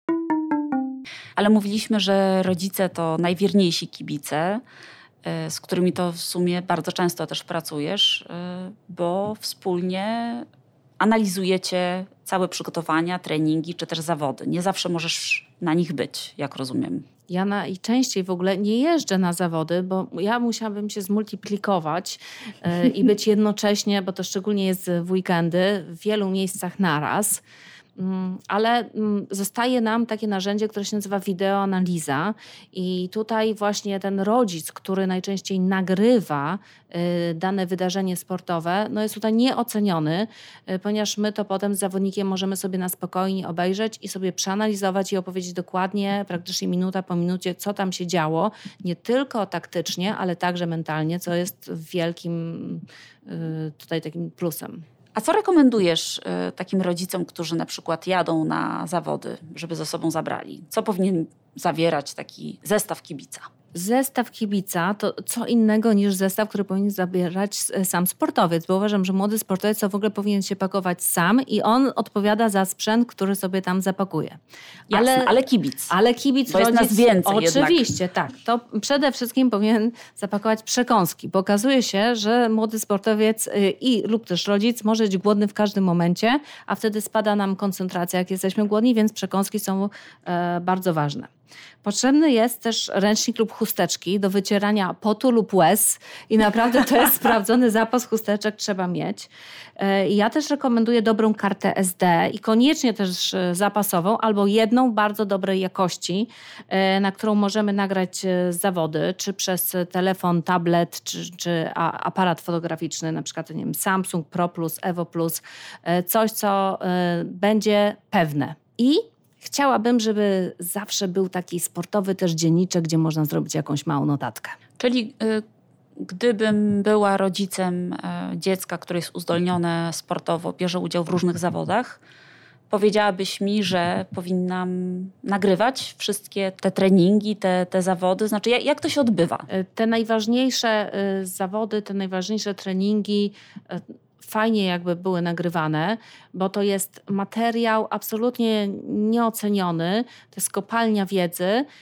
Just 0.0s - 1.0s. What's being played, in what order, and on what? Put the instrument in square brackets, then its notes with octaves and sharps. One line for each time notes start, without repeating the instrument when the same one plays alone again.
[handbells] E4
D#4
D4
C4